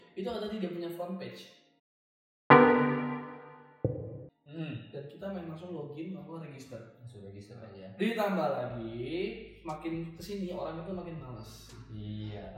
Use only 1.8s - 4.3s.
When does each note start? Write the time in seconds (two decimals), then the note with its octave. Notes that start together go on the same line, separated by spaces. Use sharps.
2.50 D3 B3 G4 A#4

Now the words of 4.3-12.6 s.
Hmm. dan kita main langsung login lalu register Langsung register aja. ditambah lagi makin ke sini orang itu makin males Iya.